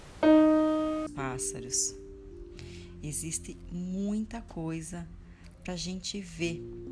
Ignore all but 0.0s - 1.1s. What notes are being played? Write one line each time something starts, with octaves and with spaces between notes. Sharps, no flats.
D#4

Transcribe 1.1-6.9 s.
pássaros. Existe muita coisa para a gente ver